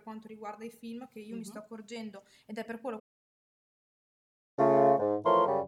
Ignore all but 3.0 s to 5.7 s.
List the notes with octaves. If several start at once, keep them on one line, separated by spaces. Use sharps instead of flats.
C#3 A3 F4
G#2
E3 F3 A3 A#4 C#5 C6
F#2 C#3 F#3 G3